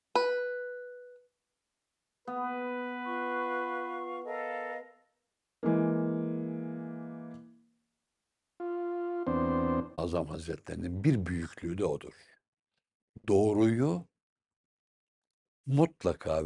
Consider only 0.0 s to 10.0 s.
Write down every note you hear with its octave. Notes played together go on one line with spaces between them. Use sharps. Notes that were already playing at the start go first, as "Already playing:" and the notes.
B4
B3 B4
F4 C#6
A4 A#4 D#5 F5
E3 G#3 A#3
F4
E2 B3 C4 D4 C5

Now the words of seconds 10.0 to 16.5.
Azam Hazretlerinin bir büyüklüğü de odur. Doğruyu mutlaka